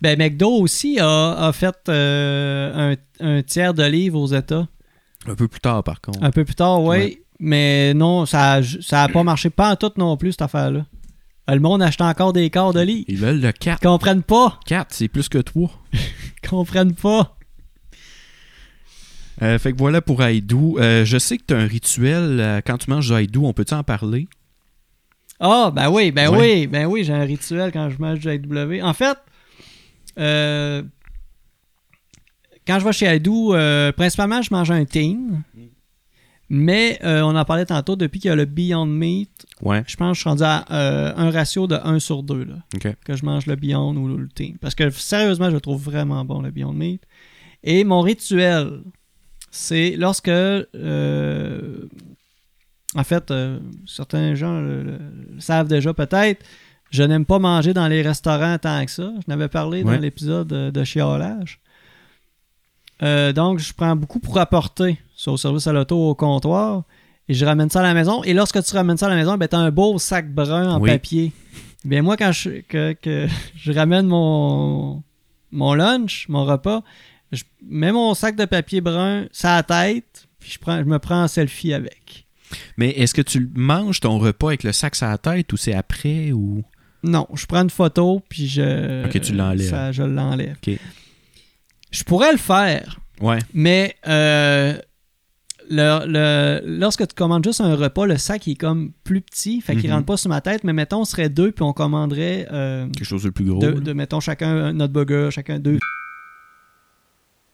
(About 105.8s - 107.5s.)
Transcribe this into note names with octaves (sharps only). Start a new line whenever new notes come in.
D#6 E6 F#6 G6 C#7 D7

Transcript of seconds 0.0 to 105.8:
Ben, McDo aussi a, a fait euh, un, un tiers de livre aux États. Un peu plus tard, par contre. Un peu plus tard, oui. Ouais. Mais non, ça a, ça a pas marché pas en tout non plus, cette affaire-là. Le monde achetait encore des quarts de livre. Ils veulent le 4. Ils comprennent pas. 4, c'est plus que 3. Ils comprennent pas. Euh, fait que voilà pour Haïdou. Euh, je sais que tu as un rituel. euh, quand tu manges du Haïdou, on peut-tu en parler? Ah, ben oui, ben Ouais. oui, ben oui, j'ai un rituel quand je mange du AW. En fait, euh, quand je vais chez euh, principalement, je mange un team. Mais euh, on en parlait tantôt, depuis qu'il y a le Beyond Meat, Ouais. je pense que je suis rendu à euh, un ratio de 1 sur 2 là, que je mange le Beyond ou le team. Parce que sérieusement, je le trouve vraiment bon, le Beyond Meat. Et mon rituel, c'est lorsque euh, en fait, certains gens le, le- le savent déjà peut-être. Je n'aime pas manger dans les restaurants tant que ça. Je n'avais parlé Ouais. dans l'épisode de, de chiolage. Euh, donc, je prends beaucoup pour apporter ça au service à l'auto au comptoir et je ramène ça à la maison. Et lorsque tu ramènes ça à la maison, ben, tu as un beau sac brun en Oui. papier. Bien, moi, quand je, que, que je ramène mon, mon lunch, mon repas, je mets mon sac de papier brun sur la tête, puis je, prends, je me prends en selfie avec. Mais est-ce que tu manges ton repas avec le sac sur la tête ou c'est après ou? Non, je prends une photo puis je. Ok, tu l'enlèves. ça, Je l'enlève. Je pourrais le faire, Ouais. mais euh, le, le- lorsque tu commandes juste un repas, le sac est comme plus petit, fait qu'il Mhm. rentre pas sur ma tête. Mais mettons, on serait deux puis on commanderait euh, Quelque chose de plus gros. de, mettons chacun un- notre burger, chacun deux Mhm.